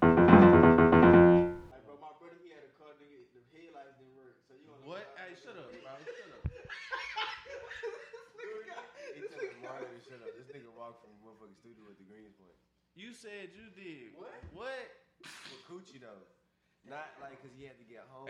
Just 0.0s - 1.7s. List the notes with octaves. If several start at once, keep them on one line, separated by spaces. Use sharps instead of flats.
E2
F2
F2
G2
F2
E2
E2
E2
E2
F2
F2